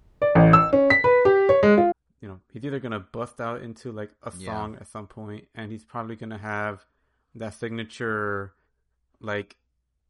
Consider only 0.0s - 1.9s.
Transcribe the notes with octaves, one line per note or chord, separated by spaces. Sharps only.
D5
A1
E6
C#4
B6
B4
G4
C#5
G#3
F4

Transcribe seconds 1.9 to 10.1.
You know, he's either gonna bust out into like a Yeah. song at some point, and he's probably gonna have that signature, like,